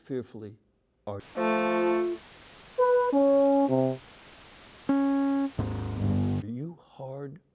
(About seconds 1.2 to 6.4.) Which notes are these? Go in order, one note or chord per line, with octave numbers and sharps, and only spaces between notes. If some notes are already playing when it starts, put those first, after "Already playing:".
F3 A3 F4
B4
C#4
C3
C#4
G#1 D#2 G#2
G1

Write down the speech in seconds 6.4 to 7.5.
you hard